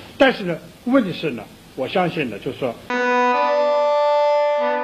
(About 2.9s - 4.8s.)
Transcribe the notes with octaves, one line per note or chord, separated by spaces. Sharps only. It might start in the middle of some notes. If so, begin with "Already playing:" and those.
Already playing: B3
D4
B3